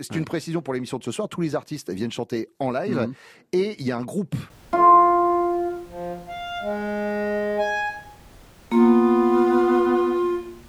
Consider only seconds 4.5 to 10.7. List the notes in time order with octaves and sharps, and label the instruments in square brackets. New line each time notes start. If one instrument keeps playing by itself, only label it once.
[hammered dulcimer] F4
[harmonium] F3
F5
G#3
G#5
[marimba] A#3 [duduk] B3 [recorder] F4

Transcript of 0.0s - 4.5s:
que c'est une précision pour l'émission de ce soir. Tous les artistes viennent chanter en live. Mhm. Et il y a un groupe.